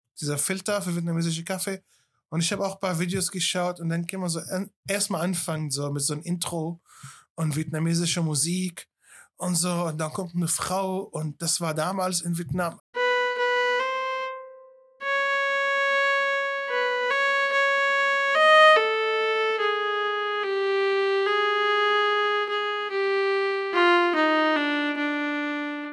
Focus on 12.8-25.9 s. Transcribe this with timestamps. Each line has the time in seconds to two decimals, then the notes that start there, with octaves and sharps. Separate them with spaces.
12.96 B4
13.38 B4
13.80 C5
15.03 C#5
16.69 B4
17.11 C#5
17.52 C#5
18.35 D#5
18.76 A4
19.60 G#4
20.42 G4
21.25 G#4
22.49 G#4
22.91 G4
23.73 F4
24.15 D#4
24.56 D4
24.98 D4